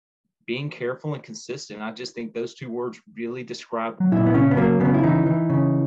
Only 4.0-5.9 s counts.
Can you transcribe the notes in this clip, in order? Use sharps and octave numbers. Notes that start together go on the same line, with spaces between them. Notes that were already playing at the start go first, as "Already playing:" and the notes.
Already playing: F#3
A#2 E4
B3
C#3 C#4
B3
F#3 A#3
C#3 B3
E4
E3 D#4
E3
C#3